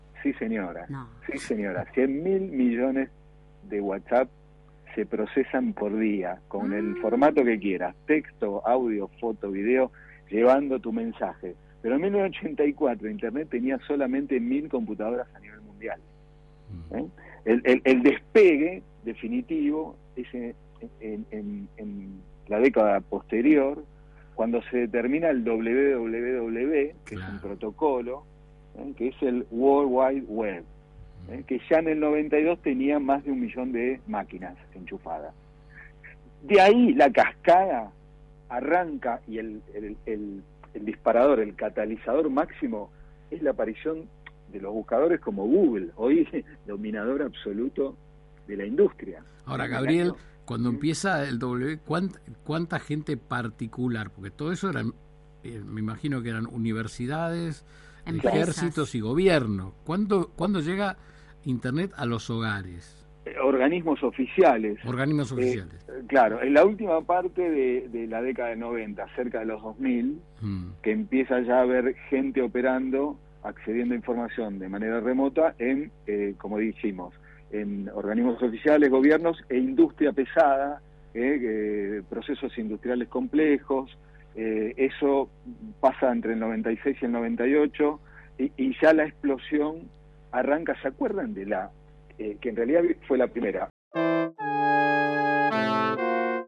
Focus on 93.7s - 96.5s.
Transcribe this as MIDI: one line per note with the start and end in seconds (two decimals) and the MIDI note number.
93.94 94.24 52
93.94 94.24 64
93.94 94.24 72
93.94 94.24 74
94.40 95.50 50
94.40 95.50 62
94.40 95.50 68
94.40 95.50 80
95.50 95.94 45
95.50 95.94 48
95.50 95.94 57
95.97 96.38 58
95.97 96.38 65
95.97 96.38 66
95.97 96.38 72